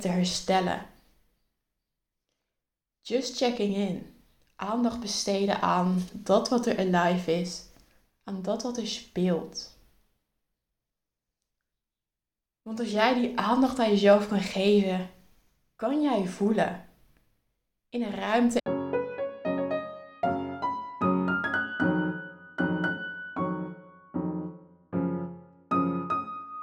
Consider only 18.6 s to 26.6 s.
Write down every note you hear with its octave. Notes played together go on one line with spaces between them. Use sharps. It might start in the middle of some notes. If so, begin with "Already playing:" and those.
F#2 C#3 F#3 C#5
B4
C#5
F#2 C#3 F#3 D#5
C#5
D#5
F#2 C#3 F#3 F5
B5
F#2 C#3 F#3 D#6
F6
G#6
F#6
F2 D#3 F#3 F#6
F2 D#3 F#3 F#6
F#6
F2 D#3 F#3 C#6
F2 D#3 F#3
F#2 C#3 F3
F#2 C#3 F3 D#6
D#6